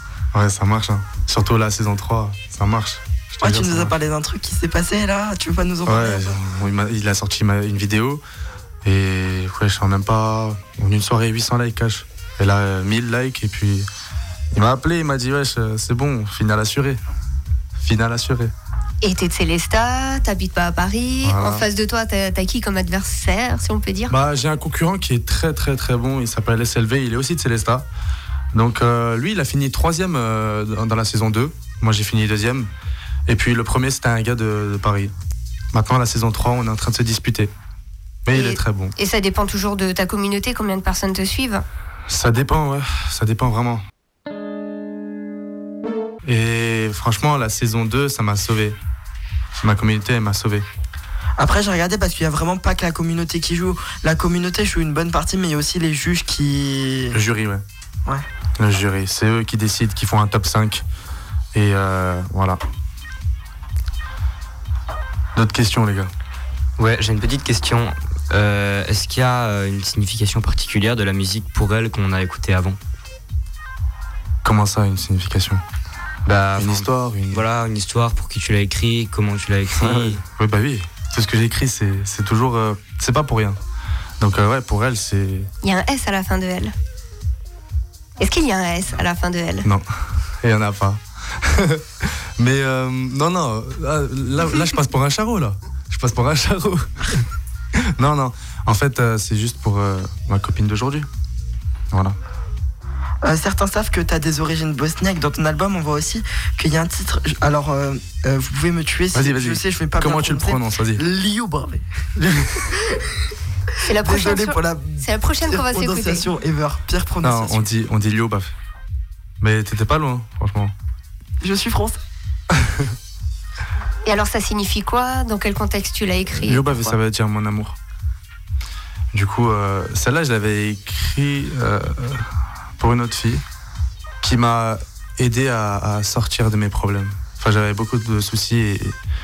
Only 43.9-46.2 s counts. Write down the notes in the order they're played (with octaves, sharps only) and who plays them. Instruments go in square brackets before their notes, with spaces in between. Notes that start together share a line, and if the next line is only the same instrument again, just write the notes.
[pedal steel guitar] G#3 D4
[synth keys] A3 A#3 A4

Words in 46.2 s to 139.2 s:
Et franchement, la saison 2, ça m'a sauvé. Ma communauté, elle m'a sauvé. Après, j'ai regardé parce qu'il y a vraiment pas que la communauté qui joue. La communauté joue une bonne partie, mais il y a aussi les juges qui. Le jury, ouais. Ouais. Le jury, c'est eux qui décident, qui font un top 5. Et euh, voilà. D'autres questions, les gars? Ouais, j'ai une petite question. Euh, Est-ce qu'il y a euh, une signification particulière de la musique pour elle qu'on a écoutée avant? Comment ça, une signification? Bah, Une enfin, histoire une... Voilà, une histoire, pour qui tu l'as écrit, comment tu l'as écrit. Ouais, bah oui. Tout ce que j'écris, c'est c'est toujours. euh, c'est pas pour rien. Donc, euh, ouais, pour elle, c'est. Il y a un S à la fin de L. Est-ce qu'il y a un S à la fin de L? Non, il n'y en a pas. Mais euh, non, non, là, là, là, je passe pour un charreau, là. Je passe pour un charreau. non, non, en fait, c'est juste pour ma copine d'aujourd'hui. Voilà. Euh, certains savent que tu as des origines bosniaques. Dans ton album, on voit aussi qu'il y a un titre. Alors, euh, euh, vous pouvez me tuer si Vas-y, vas-y. je sais, je vais pas Comment bien tu le prononces? Vas-y. Liuba. C'est la prochaine. Désolé pour la C'est la prochaine qu'on va s'écouter. prononciation ever. Pire Non, prononciation. on dit, on dit Liobaf. Mais t'étais pas loin, franchement. Je suis français. Et alors, ça signifie quoi? Dans quel contexte tu l'as écrit? Liobaf, ça veut dire mon amour. Du coup, euh, celle-là, je l'avais écrit euh, pour une autre fille qui m'a aidé à, à sortir de mes problèmes. Enfin, j'avais beaucoup de soucis et